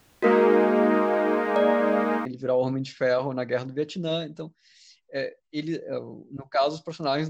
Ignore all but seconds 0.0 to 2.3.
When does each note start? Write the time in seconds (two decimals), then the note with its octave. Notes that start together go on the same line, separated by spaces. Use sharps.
0.22 G#3 A#3 D#4 F#4 A#4
1.56 D5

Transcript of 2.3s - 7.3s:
ele virar o Homem de Ferro na Guerra do Vietnã. Então, é, ele, é, no caso, os personagens